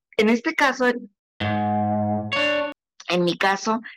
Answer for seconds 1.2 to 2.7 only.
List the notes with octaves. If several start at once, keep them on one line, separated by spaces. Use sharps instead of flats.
G#2
D4 C#5